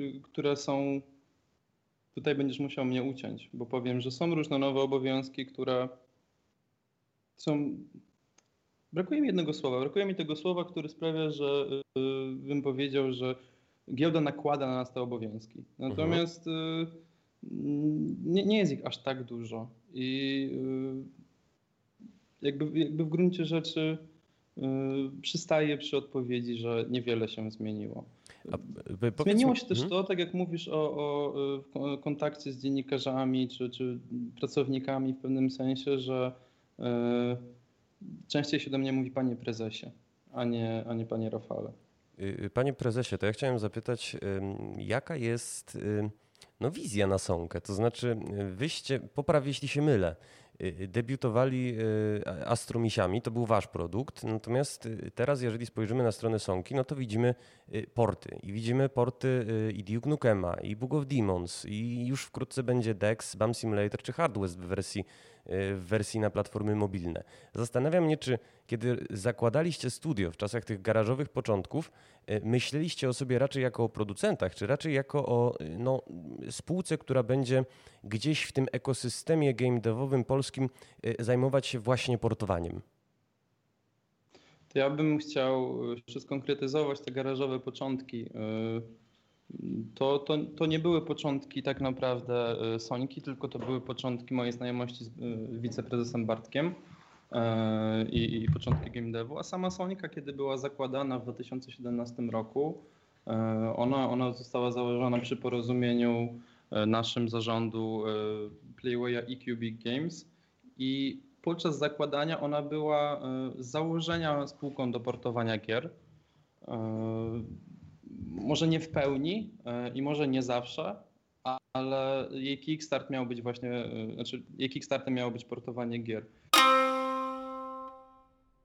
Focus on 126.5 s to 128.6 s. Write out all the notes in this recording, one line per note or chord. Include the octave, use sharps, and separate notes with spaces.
C4 F4 D#6